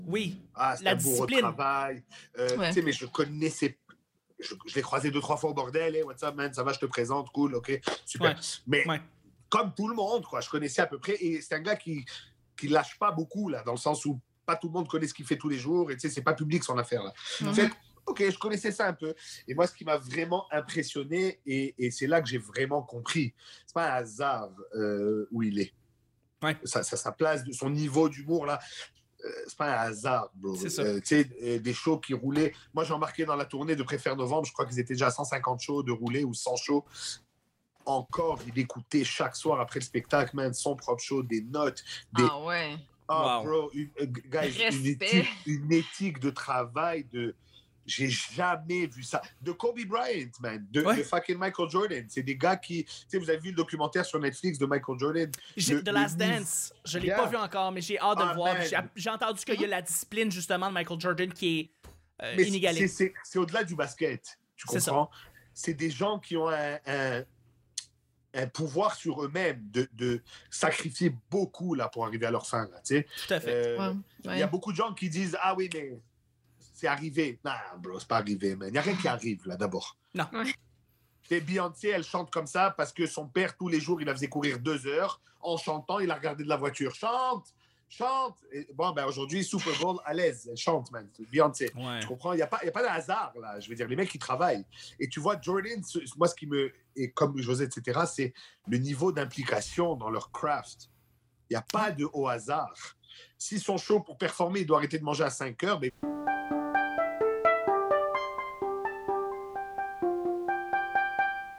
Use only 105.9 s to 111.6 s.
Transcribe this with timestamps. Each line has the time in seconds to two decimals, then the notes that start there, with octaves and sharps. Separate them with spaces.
106.03 D4
106.27 G5
106.51 D4
106.75 G5
106.98 E5
107.21 A4
107.45 E5
107.68 G4
107.91 D5
108.15 C6
108.38 C6
108.62 G4
108.85 A5
109.08 G4
109.32 C6
109.56 G5
109.78 G5
110.02 F4
110.25 F4
110.48 G5
110.73 G5
110.95 G5
111.19 G5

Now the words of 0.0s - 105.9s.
Oui, Ah, c'est La discipline. travail. Euh, Ouais. Tu sais, mais je connaissais. Je, je l'ai croisé deux, trois fois au bordel. Hey, what's up, man? Ça va, je te présente. Cool, ok. Super. Ouais. Mais ouais. comme tout le monde, quoi, je connaissais à peu près. Et c'est un gars qui, qui lâche pas beaucoup, là, dans le sens où pas tout le monde connaît ce qu'il fait tous les jours. Et tu sais, c'est pas public son affaire, là. Fait que, ok, je connaissais ça un peu. Et moi, ce qui m'a vraiment impressionné, et, et c'est là que j'ai vraiment compris, c'est pas un hasard euh, où il est. Ouais. Ça, ça, sa place, de son niveau d'humour, là, c'est pas un hasard, bro. C'est ça. Euh, tu sais, euh, des shows qui roulaient. Moi, j'ai remarqué dans la tournée de Préfère Novembre, je crois qu'ils étaient déjà à 150 shows de rouler ou 100 shows. Encore, il écoutait chaque soir après le spectacle, man, son propre show, des notes, des, Ah ouais. ah, Wow. bro, une, euh, guys, une Respect. éthique, une éthique de travail de. J'ai jamais vu ça. De Kobe Bryant, man. De, Ouais. de fucking Michael Jordan. C'est des gars qui. Tu sais, vous avez vu le documentaire sur Netflix de Michael Jordan? J'ai- Le- The Last Dance, je l'ai Yeah. pas vu encore, mais j'ai hâte de Ah, le voir. J'ai j'ai entendu qu'il y a la discipline justement de Michael Jordan qui est euh, Mais inégalée. c'est- c'est c'est au-delà du basket. Tu C'est ça. comprends? C'est des gens qui ont un, un, un pouvoir sur eux-mêmes de, de sacrifier beaucoup là, pour arriver à leur fin. Là, tu sais. Tout à fait. Euh, Ouais, Il ouais. y a beaucoup de gens qui disent Ah oui, mais c'est arrivé. Non, bro, c'est pas arrivé, man. Il n'y a rien qui arrive, là, d'abord. Non. Ouais. Et Beyoncé, elle chante comme ça parce que son père, tous les jours, il la faisait courir deux heures. En chantant, il a regardé de la voiture. Chante Chante Et Bon, ben aujourd'hui, Super Bowl, à l'aise. Elle chante, man. C'est Beyoncé. Ouais. Tu comprends? Il n'y a, pas- il y a pas de hasard, là. Je veux dire, les mecs, ils travaillent. Et tu vois, Jordan, moi, ce qui me. Et comme José, etc., c'est le niveau d'implication dans leur craft. Il n'y a pas de au hasard. Si son show pour performer, il doit arrêter de manger à 5 heures, ben, il